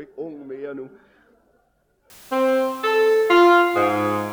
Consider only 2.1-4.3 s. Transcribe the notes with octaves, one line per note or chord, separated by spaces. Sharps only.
C4
A4
F4
G#2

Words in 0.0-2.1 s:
ikke ung mere nu.